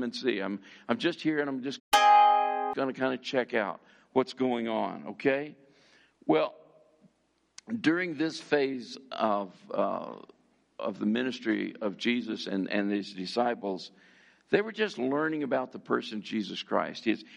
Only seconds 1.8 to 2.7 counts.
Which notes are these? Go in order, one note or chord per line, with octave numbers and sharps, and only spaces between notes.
C4 G#4 D#5